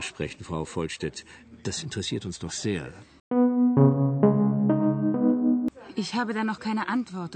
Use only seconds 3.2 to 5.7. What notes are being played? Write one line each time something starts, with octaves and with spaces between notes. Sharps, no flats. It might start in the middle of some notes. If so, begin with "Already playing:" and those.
B3
C#3
G#3
D#4
B3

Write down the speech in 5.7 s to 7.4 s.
Ich habe da noch keine Antwort,